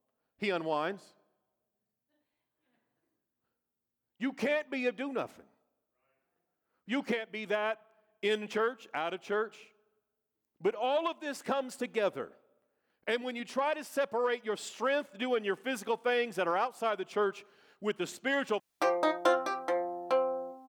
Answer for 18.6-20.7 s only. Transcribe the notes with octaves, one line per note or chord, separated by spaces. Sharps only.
F3 G4
D#4
C4 F4
G4
F3
C4